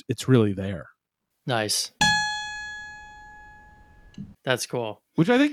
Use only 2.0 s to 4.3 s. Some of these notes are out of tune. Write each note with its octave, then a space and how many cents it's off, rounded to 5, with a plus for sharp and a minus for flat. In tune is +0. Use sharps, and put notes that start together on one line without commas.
G#5 +25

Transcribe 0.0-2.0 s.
it's really there. Nice.